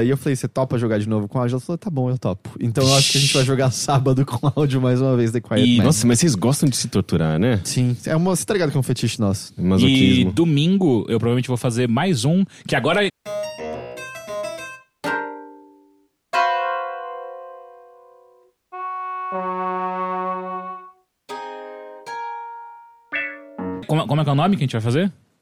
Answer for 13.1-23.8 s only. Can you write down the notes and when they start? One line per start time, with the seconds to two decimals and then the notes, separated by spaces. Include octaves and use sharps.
13.26 G#3
13.43 A#5
13.59 D#2
13.73 B1
13.97 C5
14.15 E5
14.28 G#3
14.44 E4
14.58 C5
15.04 D4 G4 A#4 C5
16.33 F#4 B4 C5 F5
18.73 F#4
19.33 F#3
21.29 C4 D#4 G#4
22.06 A#4 G#5
23.12 D4 C#5 E5
23.59 F#2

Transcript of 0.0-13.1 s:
E eu falei, você topa jogar de novo com áudio? Ela falou, tá bom, eu topo. Então eu acho que a gente vai jogar sábado com áudio mais uma vez, The Quiet E- Man. Nossa, mas vocês gostam de se torturar, né? Sim, é uma, você tá ligado que é um fetiche nosso. E Masoquismo. domingo eu provavelmente vou fazer mais um. Que agora.